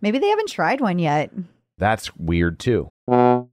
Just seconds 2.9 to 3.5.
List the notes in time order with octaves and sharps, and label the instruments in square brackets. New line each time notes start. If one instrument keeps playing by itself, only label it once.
[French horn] B2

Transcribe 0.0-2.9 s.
Maybe they haven't tried one yet. That's weird too.